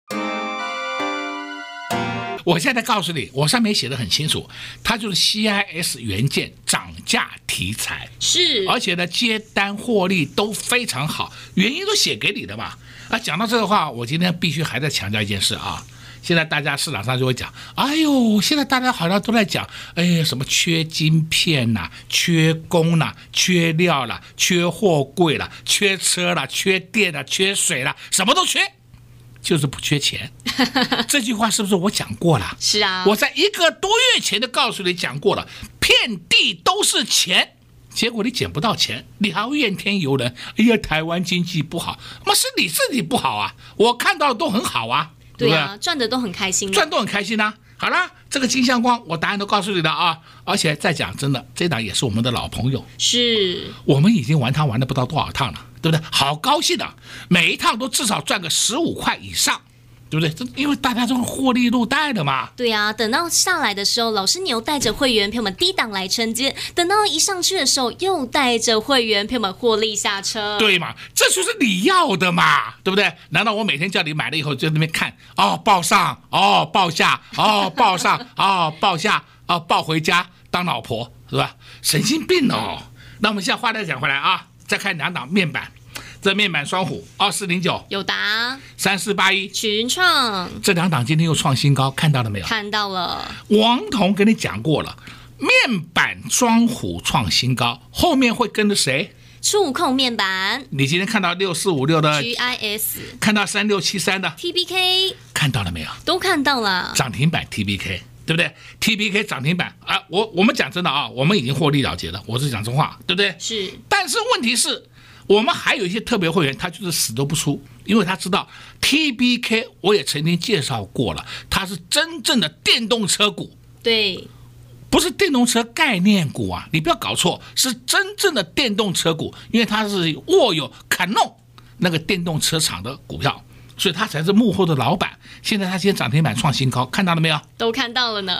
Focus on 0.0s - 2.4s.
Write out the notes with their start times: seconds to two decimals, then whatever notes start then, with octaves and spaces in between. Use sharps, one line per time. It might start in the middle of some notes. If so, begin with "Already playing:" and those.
0.11 G#3 A3 C4 D#4 D6
0.58 F5 B5 F#6
1.00 D4 G4
1.91 F2 A#2 G3 A#3 B3 F4 G4